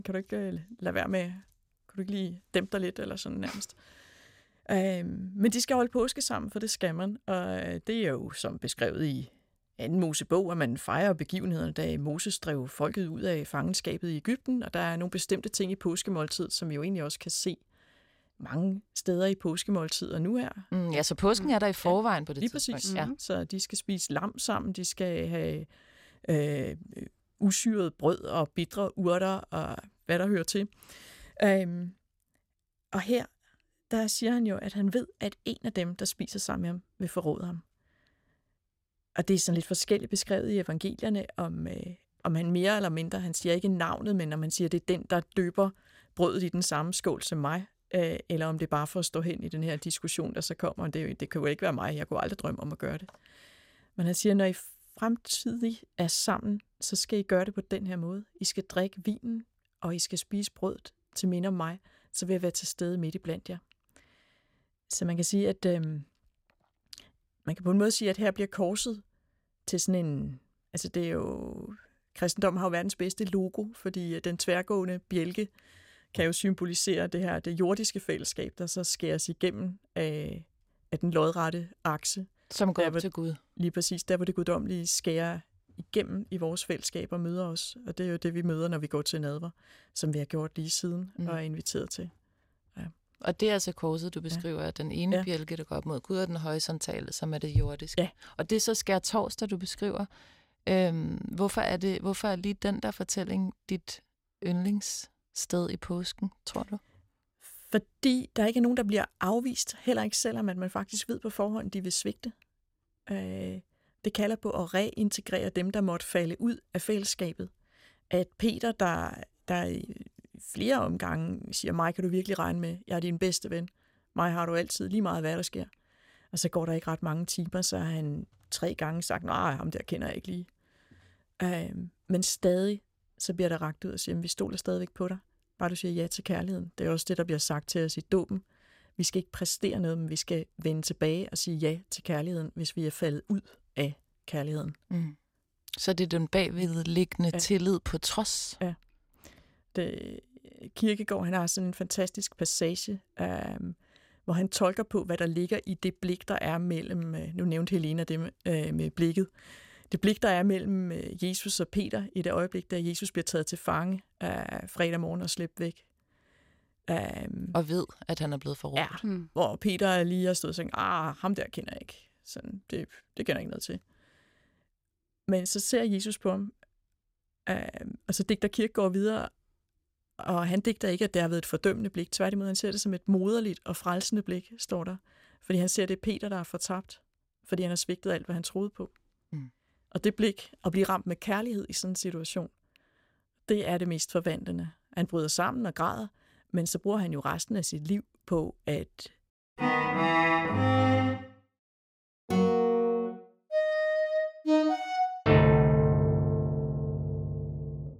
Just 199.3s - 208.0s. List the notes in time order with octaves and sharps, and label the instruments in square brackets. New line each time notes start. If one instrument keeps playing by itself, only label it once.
[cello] D#3 B3
E3
G#2 C4
[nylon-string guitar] F#3 [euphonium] A#3
[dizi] D#5
D#4
F#5
[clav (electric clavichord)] G1 C2 A3 D#4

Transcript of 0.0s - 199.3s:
Kan du ikke uh, lade være med, kan du ikke lige dæmpe dig lidt, eller sådan nærmest. Øhm, men de skal holde påske sammen, for det skal man, og øh, det er jo som beskrevet i anden Mosebog, at man fejrer begivenhederne, da Moses drev folket ud af fangenskabet i Ægypten, og der er nogle bestemte ting i påskemåltid, som vi jo egentlig også kan se mange steder i påskemåltider nu her. Mm, ja, så påsken er der i forvejen på det Lige tidspunkt. præcis. Ja. Så de skal spise lam sammen, de skal have øh, usyret brød og bitre urter og hvad der hører til. Øhm, og her, der siger han jo, at han ved, at en af dem, der spiser sammen med ham, vil forråde ham. Og det er sådan lidt forskelligt beskrevet i evangelierne, om, øh, om han mere eller mindre, han siger ikke navnet, men om han siger, at det er den, der døber brødet i den samme skål som mig, øh, eller om det er bare for at stå hen i den her diskussion, der så kommer. Det, det kan jo ikke være mig, jeg kunne aldrig drømme om at gøre det. Men han siger, når I fremtidig er sammen, så skal I gøre det på den her måde. I skal drikke vinen, og I skal spise brødet til minde om mig, så vil jeg være til stede midt i blandt jer. Så man kan sige, at øh, man kan på en måde sige, at her bliver korset til sådan en, altså det er jo, kristendommen har jo verdens bedste logo, fordi øh, den tværgående bjælke kan jo symbolisere det her, det jordiske fællesskab, der så skæres igennem af, af den lodrette akse. Som går Ja, op hvor- til Gud. Lige præcis der, hvor det guddommelige skærer igennem i vores fællesskab og møder os. Og det er jo det, vi møder, når vi går til nadver, som vi har gjort lige siden Mm. og er inviteret til. Og det er altså korset, du beskriver, ja. den ene ja. Ja. bjælke, der går op mod Gud, og den horisontale, som er det jordiske. Ja. Og det er så skær torsdag, du beskriver. Øhm, hvorfor, er det, hvorfor er lige den der fortælling dit sted i påsken, tror du? Fordi der ikke er nogen, der bliver afvist, heller ikke selvom at man faktisk ved på forhånd, de vil svigte. Øh, det kalder på at reintegrere dem, der måtte falde ud af fællesskabet. At Peter, der, der i flere omgange siger, mig kan du virkelig regne med, jeg er din bedste ven. Mig har du altid lige meget, hvad der sker. Og så går der ikke ret mange timer, så har han tre gange sagt, nej, ham der kender jeg ikke lige. Øh, men stadig, så bliver der ragt ud og siger, vi stoler stadigvæk på dig. Bare du siger ja til kærligheden. Det er også det, der bliver sagt til os i dåben. Vi skal ikke præstere noget, men vi skal vende tilbage og sige ja til kærligheden, hvis vi er faldet ud af kærligheden. Mm. Så det er den bagvedliggende ja. Ja. tillid på trods. Det, Kirkegaard, han har sådan en fantastisk passage, øh, hvor han tolker på, hvad der ligger i det blik, der er mellem, øh, nu nævnte Helena det med, øh, med blikket, det blik, der er mellem øh, Jesus og Peter i det øjeblik, da Jesus bliver taget til fange øh, fredag morgen og slæbt væk. Øh, Og ved, at han er blevet forrådt. Ja, Mm. hvor Peter lige har stået og sagt, ah, ham der kender jeg ikke. Sådan, det, det kender jeg ikke noget til. Men så ser Jesus på ham, øh, og så digter Kirkegaard videre, og han digter ikke, at det har været et fordømmende blik. Tværtimod, han ser det som et moderligt og frelsende blik, står der. Fordi han ser, det er Peter, der er fortabt. Fordi han har svigtet alt, hvad han troede på. Og det blik, at blive ramt med kærlighed i sådan en situation, det er det mest forvandlende. Han bryder sammen og græder, men så bruger han jo resten af sit liv på at